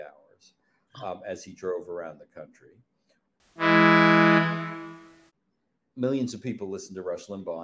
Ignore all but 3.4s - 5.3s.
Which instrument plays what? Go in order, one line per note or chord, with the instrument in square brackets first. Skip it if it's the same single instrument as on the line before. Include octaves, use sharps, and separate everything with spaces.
[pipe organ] E3 G#3 E4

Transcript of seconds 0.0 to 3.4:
hours um, as he drove around the country.